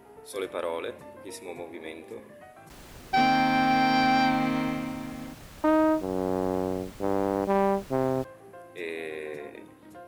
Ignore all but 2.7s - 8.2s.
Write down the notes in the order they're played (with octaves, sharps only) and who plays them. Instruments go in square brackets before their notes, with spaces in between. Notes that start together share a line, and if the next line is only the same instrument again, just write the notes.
[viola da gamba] D#3 A#3 C4 [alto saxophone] G5
[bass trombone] D#4
F#2
G2
G3
C3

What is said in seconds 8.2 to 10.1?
e